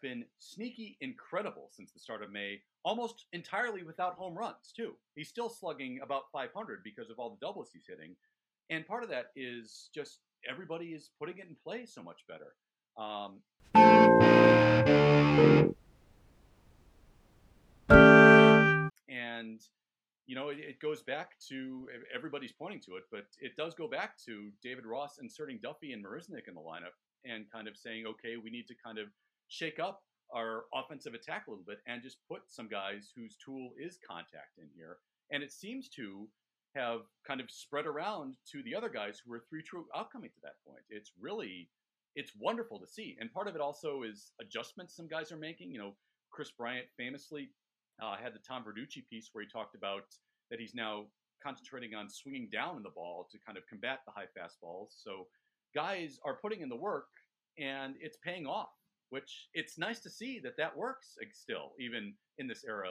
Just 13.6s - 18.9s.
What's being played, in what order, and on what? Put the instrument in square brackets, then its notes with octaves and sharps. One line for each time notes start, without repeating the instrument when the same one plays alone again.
[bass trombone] A#1 [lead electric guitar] A3 [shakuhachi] C5 [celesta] A5
[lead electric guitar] A#2 D#4
[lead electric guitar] D2 D4 [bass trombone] D3
[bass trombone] F1 [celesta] A#4
[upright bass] D#3 C#4 [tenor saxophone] A3 [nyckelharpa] G4 G5 [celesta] D5 F6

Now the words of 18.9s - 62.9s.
and you know, it, it, goes back to everybody's pointing to it, but it does go back to David Ross inserting Duffy and Marisnick in the lineup and kind of saying, okay, we need to kind of shake up our offensive attack a little bit and just put some guys whose tool is contact in here. And it seems to have kind of spread around to the other guys who were three true outcoming to that point. It's really, it's wonderful to see. And part of it also is adjustments some guys are making. You know, Kris Bryant famously uh, had the Tom Verducci piece where he talked about that he's now concentrating on swinging down in the ball to kind of combat the high fastballs. So guys are putting in the work, and it's paying off. Which it's nice to see that that works still, even in this era